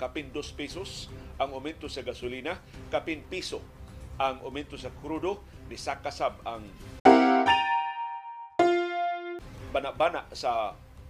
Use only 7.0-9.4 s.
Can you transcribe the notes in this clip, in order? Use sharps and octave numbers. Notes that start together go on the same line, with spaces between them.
C4 E4 G4 A#4 F5 F#5
G5 A#5 A6 D#7 F7
F4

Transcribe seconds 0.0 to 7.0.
Kapin 2 pesos ang aumento sa gasolina, kapin piso ang aumento sa krudo, ni sakasab ang